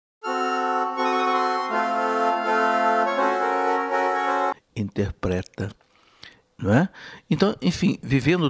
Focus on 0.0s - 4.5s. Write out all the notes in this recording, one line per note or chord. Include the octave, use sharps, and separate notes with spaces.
C4 F#4 A4 F6
C4 F#4 A4 C#6
D#6
C#6
D#6
C#6
C6
A3 C4 F4 A4 F5
A3 C4 F4 A4
C#5
C#4 F#4 A4 C5
A#4
A#4
C#4 F#4 A4 A#4
C#5
C5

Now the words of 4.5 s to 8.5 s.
interpreta. Não é? Então, enfim, vivendo